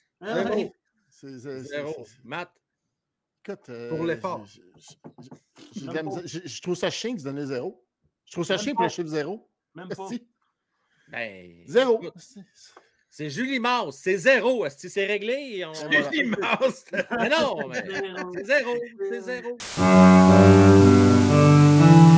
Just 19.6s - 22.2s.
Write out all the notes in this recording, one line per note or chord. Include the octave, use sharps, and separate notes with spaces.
F#2
G2
B2
D3
E3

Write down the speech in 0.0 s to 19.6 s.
Hein? Zéro. C'est zéro. Matt? Écoute, euh, pour l'effort. Je trouve ça chiant de donner zéro. Je trouve ça chiant pour le chiffre zéro. Même pas. Ben, zéro. C'est Julie Mars, c'est zéro. C'est réglé. On... Julie Mars. mais non, mais c'est zéro. C'est zéro.